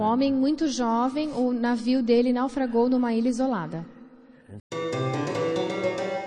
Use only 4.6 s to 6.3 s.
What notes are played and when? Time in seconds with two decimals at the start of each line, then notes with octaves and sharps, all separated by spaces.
4.72 E3
4.92 C3
5.13 D3
5.27 F#3
5.35 E3
5.56 F#3
5.70 G3
5.83 F#3
5.98 G3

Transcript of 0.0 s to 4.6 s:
homem muito jovem, o navio dele naufragou numa ilha isolada. And